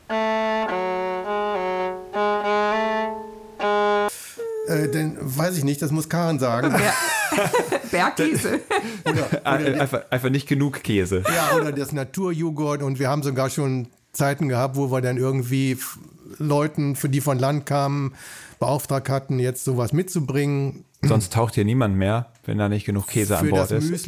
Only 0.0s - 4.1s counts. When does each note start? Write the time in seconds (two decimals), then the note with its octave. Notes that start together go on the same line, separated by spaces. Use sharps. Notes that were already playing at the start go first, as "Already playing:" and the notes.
0.10 A3
0.69 F#3
1.27 G#3
1.56 F#3
2.14 G#3
2.43 G#3
2.72 A3
3.60 G#3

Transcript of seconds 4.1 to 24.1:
Äh, dann weiß ich nicht, das muss Karen sagen. Bergkäse. Äh, einfach, einfach nicht genug Käse. Ja, oder das Naturjoghurt und wir haben sogar schon Zeiten gehabt, wo wir dann irgendwie Leuten, für die von Land kamen, beauftragt hatten, jetzt sowas mitzubringen Sonst taucht hier niemand mehr, wenn da nicht genug Käse an für Bord das ist.